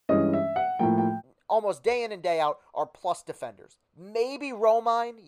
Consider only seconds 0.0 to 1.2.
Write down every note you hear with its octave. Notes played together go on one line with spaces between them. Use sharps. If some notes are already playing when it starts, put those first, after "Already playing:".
G2 E3 G#3 C#4 D#5
E5
F#5
A2 F3 A#3 G5
G5